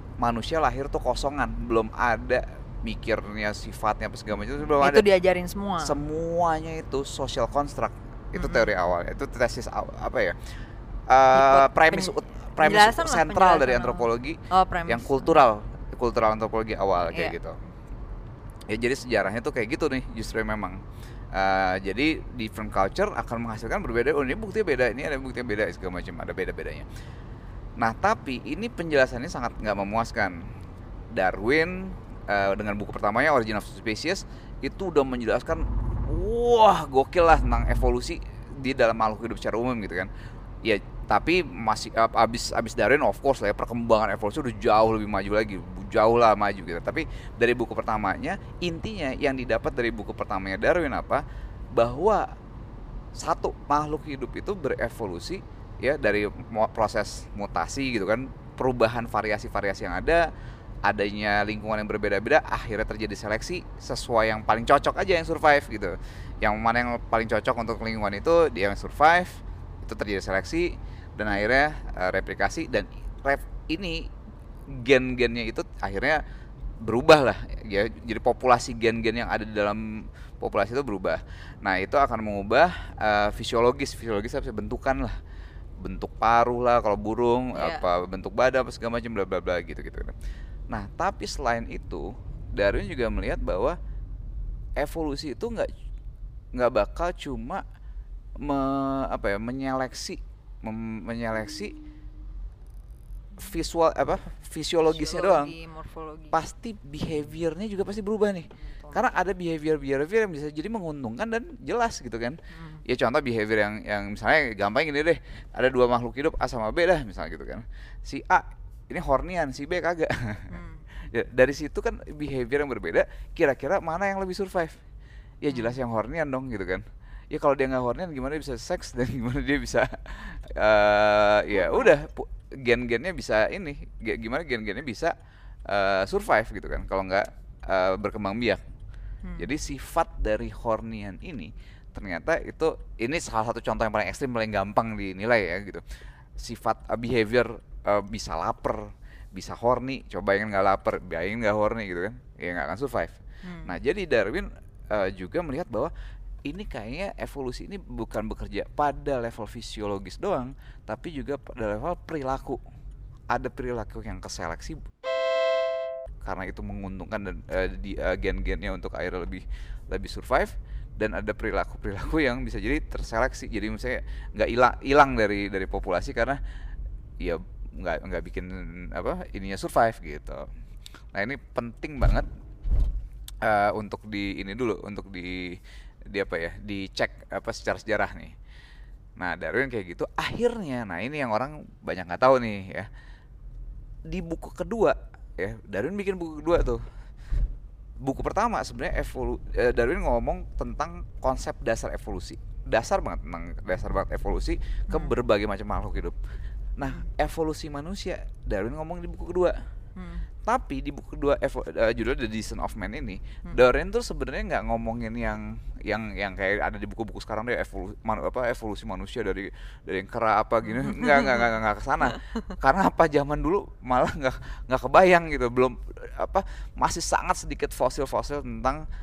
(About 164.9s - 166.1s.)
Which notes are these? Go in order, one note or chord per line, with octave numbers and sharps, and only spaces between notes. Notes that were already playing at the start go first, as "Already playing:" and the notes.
C5 E5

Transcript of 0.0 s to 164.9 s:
manusia lahir tuh kosongan, belum ada mikirnya sifatnya apa segala macam itu belum ada Itu diajarin semua. semuanya itu social construct itu Mm-mm. teori awal itu tesis apa ya uh, premis premis sentral dari antropologi oh, premis. yang kultural kultural antropologi awal kayak Iya. gitu ya jadi sejarahnya tuh kayak gitu nih justru memang Uh, jadi different culture akan menghasilkan berbeda. Oh ini buktinya beda. Ini ada buktinya beda segala macam. Ada beda bedanya nah tapi ini penjelasannya sangat nggak memuaskan. Darwin uh, dengan buku pertamanya Origin of Species itu udah menjelaskan wah gokil lah tentang evolusi di dalam makhluk hidup secara umum gitu kan. Ya tapi masih ab- abis abis Darwin of course lah ya perkembangan evolusi udah jauh lebih maju lagi. Jauh lah maju gitu. Tapi dari buku pertamanya intinya yang didapat dari buku pertamanya Darwin apa? Bahwa satu makhluk hidup itu berevolusi ya dari proses mutasi gitu kan perubahan variasi-variasi yang ada adanya lingkungan yang berbeda-beda akhirnya terjadi seleksi sesuai yang paling cocok aja yang survive gitu. Yang mana yang paling cocok untuk lingkungan itu dia yang survive itu terjadi seleksi dan akhirnya eh, replikasi dan rep ini gen-gennya itu akhirnya berubah lah. Ya jadi populasi gen-gen yang ada di dalam populasi itu berubah. Nah itu akan mengubah eh, fisiologis. Fisiologis apa bentukan lah. Bentuk paruh lah kalau burung Iya. apa bentuk badan apa segala macam bla bla bla gitu gitu. Nah tapi selain itu Darwin juga melihat bahwa evolusi itu nggak nggak bakal cuma me, apa ya menyeleksi menyeleksi visual apa fisiologisnya doang. Fisiologi, morfologi. pasti behaviornya juga pasti berubah nih. Karena ada behavior behavior yang bisa jadi menguntungkan dan jelas gitu kan. Hmm. ya contoh behavior yang yang misalnya gampang gini deh. Ada dua makhluk hidup A sama B dah misalnya gitu kan. Si A ini hornian si B kagak. Hmm. ya, dari situ kan behavior yang berbeda kira-kira mana yang lebih survive? Ya jelas yang hornian dong gitu kan ya kalau dia nggak hornian gimana dia bisa seks dan gimana dia bisa eh ya udah gen-gennya bisa ini gimana gen-gennya bisa eh, survive gitu kan kalau nggak eh, berkembang biak Hmm. jadi sifat dari hornian ini ternyata itu ini salah satu contoh yang paling ekstrim paling gampang dinilai ya gitu sifat uh, behavior uh, bisa lapar bisa horny coba ingin nggak lapar bayangin nggak horny gitu kan ya nggak akan survive Hmm. nah jadi Darwin uh, juga melihat bahwa ini kayaknya evolusi ini bukan bekerja pada level fisiologis doang tapi juga pada level perilaku. Ada perilaku yang keseleksi